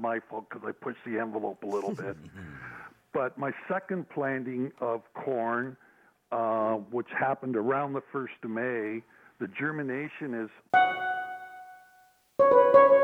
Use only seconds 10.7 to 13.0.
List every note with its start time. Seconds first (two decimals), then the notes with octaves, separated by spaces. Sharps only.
10.74 F#5
12.39 C#5
12.51 B4
12.74 C#5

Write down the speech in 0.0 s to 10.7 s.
my fault because I pushed the envelope a little bit. but my second planting of corn, uh, which happened around the first of May, the germination is,